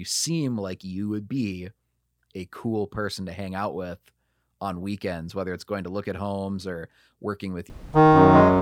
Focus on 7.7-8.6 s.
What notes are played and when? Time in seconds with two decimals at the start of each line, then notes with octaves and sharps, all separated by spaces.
7.95 D#3
8.14 F#2
8.33 G#3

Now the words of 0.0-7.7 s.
seem like you would be a cool person to hang out with on weekends, whether it's going to look at homes or working with